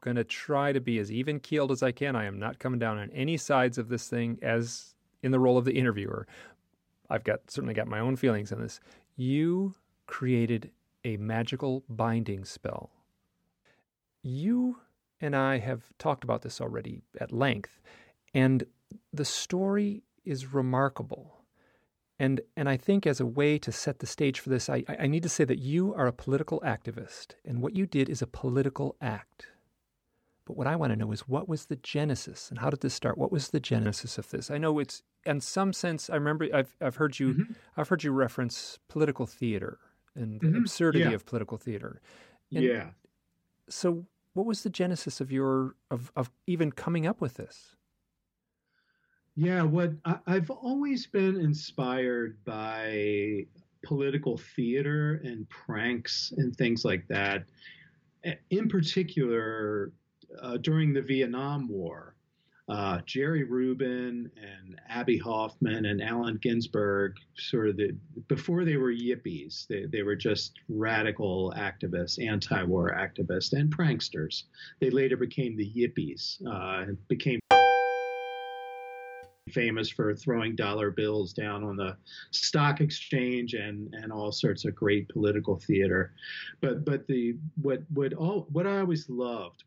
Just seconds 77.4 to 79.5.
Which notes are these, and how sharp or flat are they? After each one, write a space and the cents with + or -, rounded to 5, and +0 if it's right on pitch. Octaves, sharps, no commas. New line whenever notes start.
B4 +0 G5 +0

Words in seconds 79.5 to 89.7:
famous for throwing dollar bills down on the stock exchange and and all sorts of great political theater. But but the what what all what I always loved